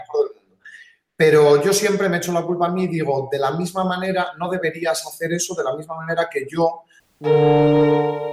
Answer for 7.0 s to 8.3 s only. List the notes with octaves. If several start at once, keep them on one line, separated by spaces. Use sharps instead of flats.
D3 A#4